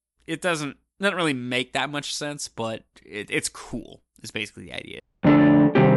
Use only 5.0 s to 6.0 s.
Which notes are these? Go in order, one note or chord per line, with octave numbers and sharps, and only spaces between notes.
F2 D3 A3 D4 A4
C3 D#3 G3 C4 G4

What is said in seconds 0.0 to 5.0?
it doesn't doesn't really make that much sense but it, it's cool is basically the idea.